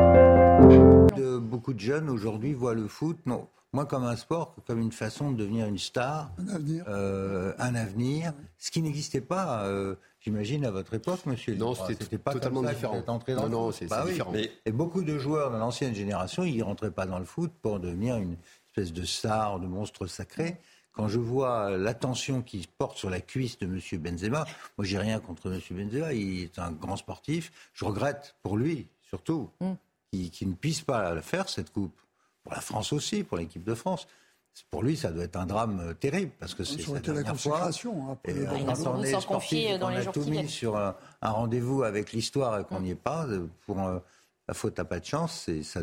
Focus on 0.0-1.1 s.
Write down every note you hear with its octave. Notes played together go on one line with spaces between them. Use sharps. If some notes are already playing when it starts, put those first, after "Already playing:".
Already playing: F2 F3 D5 F5
C5
C5
F2 C3 G3 A4
A4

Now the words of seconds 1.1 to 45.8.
ballon. De, beaucoup de jeunes aujourd'hui voient le foot, non, moi comme un sport, comme une façon de devenir une star, un avenir, euh, un avenir ce qui n'existait pas, euh, j'imagine, à votre époque, monsieur. Non, c'était pas totalement différent. non, non, c'est bah différent. Et beaucoup de joueurs de l'ancienne génération, ils rentraient pas dans le foot pour devenir une espèce de star, de monstre sacré. Quand je vois l'attention qui porte sur la cuisse de Monsieur Benzema, moi j'ai rien contre Monsieur Benzema, il est un grand sportif. Je regrette pour lui, surtout, mm. qu'il ne puisse pas la faire cette coupe pour la France aussi, pour l'équipe de France. Pour lui, ça doit être un drame euh, terrible parce que c'est sa dernière la fois. Hein, et, euh, quand on est sportif, on a tout mis sur un, rendez-vous avec l'histoire et qu'on n'y est pas, pour euh, la faute à pas de chance, ça